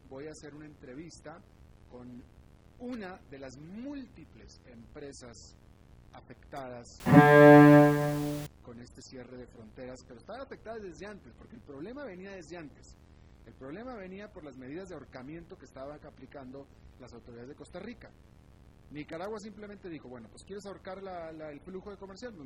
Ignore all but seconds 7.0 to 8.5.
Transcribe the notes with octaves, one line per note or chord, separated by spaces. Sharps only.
D3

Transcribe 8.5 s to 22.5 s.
con este cierre de fronteras, pero estaban afectadas desde antes, porque el problema venía desde antes. El problema venía por las medidas de ahorcamiento que estaban aplicando las autoridades de Costa Rica. Nicaragua simplemente dijo, bueno, pues quieres ahorcar el flujo de comercial, pues